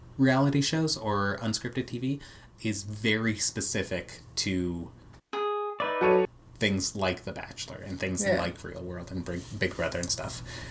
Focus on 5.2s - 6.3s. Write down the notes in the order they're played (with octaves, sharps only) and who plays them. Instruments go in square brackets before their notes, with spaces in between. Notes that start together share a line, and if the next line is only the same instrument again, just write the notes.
[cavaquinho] G#4
[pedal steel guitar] D#4 B4 D5 [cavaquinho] E5
[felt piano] F#3 C#7 D#7 [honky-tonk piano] F#4 A4 C#5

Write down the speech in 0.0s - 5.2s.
reality shows or unscripted TV, is very specific to